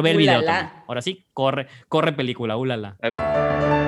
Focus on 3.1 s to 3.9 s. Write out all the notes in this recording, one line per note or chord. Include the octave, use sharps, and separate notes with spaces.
D2 E5
D3 D5
D2
D3 D5
A5